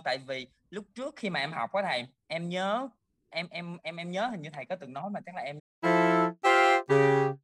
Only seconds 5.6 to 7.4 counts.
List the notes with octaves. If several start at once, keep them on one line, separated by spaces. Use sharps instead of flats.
F3 E4 A4
F4 G4 C5 E5 F5 G5
C#3 G4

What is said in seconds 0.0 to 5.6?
Tại vì lúc trước khi mà em học á thầy em nhớ em em em em nhớ hình như thầy có từng nói mà chắc là em